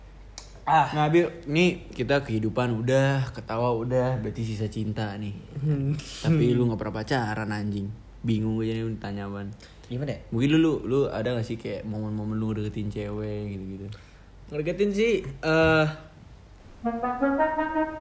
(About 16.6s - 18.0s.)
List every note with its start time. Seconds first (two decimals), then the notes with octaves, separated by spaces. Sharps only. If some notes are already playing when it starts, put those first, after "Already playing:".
16.85 A#3
17.03 B3
17.22 C#4
17.39 D#4
17.58 D#4
17.75 D#4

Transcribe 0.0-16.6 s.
Ah, Ngabil, nih kita kehidupan udah, ketawa udah, berarti sisa cinta nih. Tapi lu nggak pernah pacaran anjing. Bingung gue jadi tanya apaan. gimana ya? Mungkin lu, lu lu ada gak sih kayak momen-momen lu deketin cewek gitu-gitu? Ngedeketin sih eh